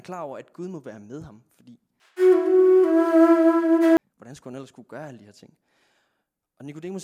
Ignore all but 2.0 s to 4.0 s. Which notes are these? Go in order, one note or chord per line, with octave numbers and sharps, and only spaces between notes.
F#4
E4
F#4
E4
E4